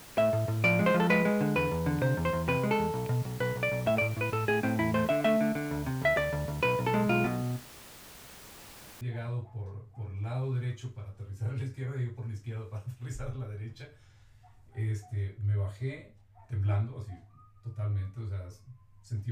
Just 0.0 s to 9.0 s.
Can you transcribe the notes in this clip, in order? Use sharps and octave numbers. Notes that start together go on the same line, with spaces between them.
A2 E5
A2
A2
F3 D5
G#3
C5
F3
A4
G#3 B4
G#3
D3
E2 B4
E2
D3
C3 C5
E2
C5
E2
C3 B4
G#3
A4
E2
B1
B2
B1
B1 B4
B1
D5
B1
A2 E5
A2 D5
A2 B4
A2 A4
A2 G#4
A2 C4
E2 E4
A3 C5
D3 E5
A3 E5
D3
D3
D2
C3
D2 E5
D2 D5
D2
D2
B1 B4
B1
A4
G#3
B1 F4
B2